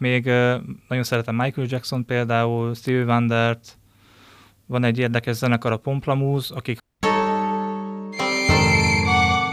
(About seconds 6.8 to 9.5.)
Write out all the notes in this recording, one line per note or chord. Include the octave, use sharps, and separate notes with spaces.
G3 D#4 A4 C#5
G3 C4 C7 D7
F2 G#2 C3 D#3 A4 C5
F#5 D6